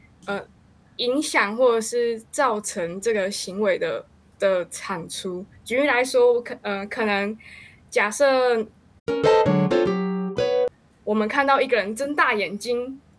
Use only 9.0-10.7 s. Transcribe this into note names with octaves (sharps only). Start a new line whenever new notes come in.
C#4 A#4
A4 B4 C5 D#5 F5 A5
D3 F#3 G#3 D4 C#5
C4 D4 F4 A4 C5 C#5
F#3 G4
B3 B4 C#5